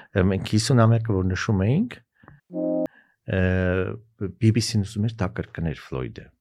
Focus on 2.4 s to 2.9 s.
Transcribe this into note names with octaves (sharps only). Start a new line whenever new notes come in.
F3 C4 D#4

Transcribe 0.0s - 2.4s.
մենք 51-ը որ նշում էինք